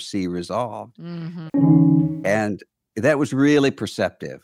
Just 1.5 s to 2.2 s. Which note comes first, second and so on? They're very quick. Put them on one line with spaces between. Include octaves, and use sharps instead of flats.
C#4 E3 D3 D#4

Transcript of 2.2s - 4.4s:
And that was really perceptive.